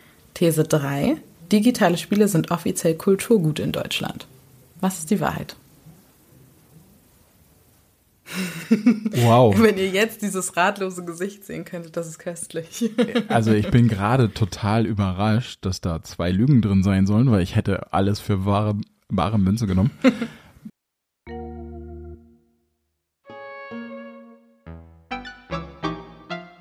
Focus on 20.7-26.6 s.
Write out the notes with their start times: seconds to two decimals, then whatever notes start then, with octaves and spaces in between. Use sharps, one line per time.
21.27 D#2 A#3 F4 A#4 F#5
23.29 G#4 C#5
23.71 A#3
24.67 E2
25.11 G1 B3 G5 E6 D7
25.25 F#6 A6
25.50 C#2 E3 C#5 D6 E6
25.83 A#1 E3 D#4 G4 C#6 D6
26.30 F3 E5 F5